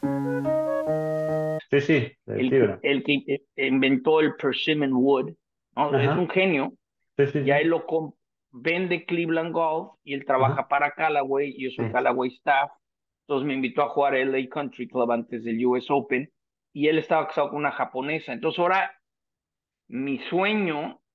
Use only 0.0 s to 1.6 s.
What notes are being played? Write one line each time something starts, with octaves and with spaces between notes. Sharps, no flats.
C#3 C#5
B4
D#4 D#5
C#5
D#3 D#5
D#3